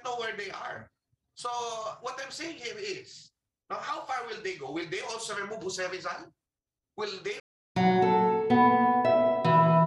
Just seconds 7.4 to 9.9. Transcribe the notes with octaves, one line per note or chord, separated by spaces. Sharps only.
F#3
A4
B3
E5
E3